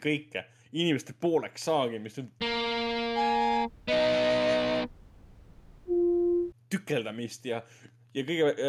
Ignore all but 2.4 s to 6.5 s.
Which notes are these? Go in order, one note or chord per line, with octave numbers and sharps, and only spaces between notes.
A#3
G#5
B3 D#4 D#5
F4